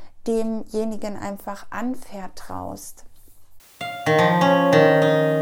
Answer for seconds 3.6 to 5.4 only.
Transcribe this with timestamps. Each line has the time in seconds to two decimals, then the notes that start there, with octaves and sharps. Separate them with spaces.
3.81 F5
4.06 D#3
4.19 F3
4.41 C#4
4.73 D#3
5.02 D#4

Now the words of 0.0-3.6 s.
demjenigen einfach anvertraust.